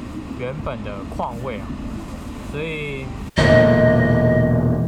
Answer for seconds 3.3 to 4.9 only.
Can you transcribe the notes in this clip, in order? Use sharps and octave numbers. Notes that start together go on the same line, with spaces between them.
E1 A#2 D3 D#5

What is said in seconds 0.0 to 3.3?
原本的况位啊，所以